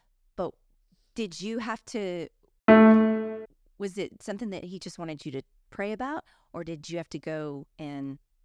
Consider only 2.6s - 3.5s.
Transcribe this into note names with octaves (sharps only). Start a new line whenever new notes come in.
A3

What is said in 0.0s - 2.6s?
But did you have to,